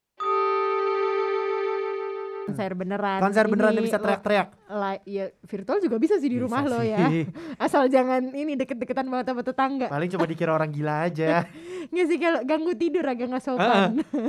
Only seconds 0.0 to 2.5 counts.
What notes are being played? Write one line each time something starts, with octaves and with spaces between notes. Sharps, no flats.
G4 A4 D#6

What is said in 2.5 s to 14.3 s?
konser beneran. Konser beneran Ini bisa lo- teriak-teriak ya virtual juga bisa sih di Bisa rumah lo sih. ya. Asal jangan ini deket-deketan banget sama tetangga. Paling cuma dikira orang gila aja Nggak sih kalau ganggu tidur agak nggak sopan.